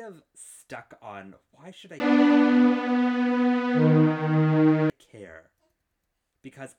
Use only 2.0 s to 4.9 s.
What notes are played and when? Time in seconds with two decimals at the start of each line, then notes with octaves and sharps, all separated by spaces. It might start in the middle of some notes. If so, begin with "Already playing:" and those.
Already playing: B3 D4
2.65 B3
3.73 D#3
4.09 D#3
4.44 D#3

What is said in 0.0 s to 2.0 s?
of stuck on why should I